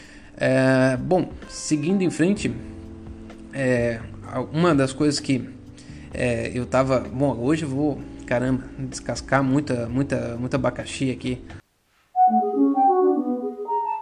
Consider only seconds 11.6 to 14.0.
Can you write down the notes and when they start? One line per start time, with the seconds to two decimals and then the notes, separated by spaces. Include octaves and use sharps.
12.15 F#5
12.28 A3
12.41 G#4
12.55 C#4
12.75 G5
12.87 F#4
13.02 D4
13.15 B3
13.42 G#4
13.66 A#5
13.84 A5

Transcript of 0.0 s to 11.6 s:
É, bom, seguindo em frente, é, uma das coisas que é, eu tava. Bom, hoje eu vou, caramba, descascar muita, muita, muita abacaxi aqui.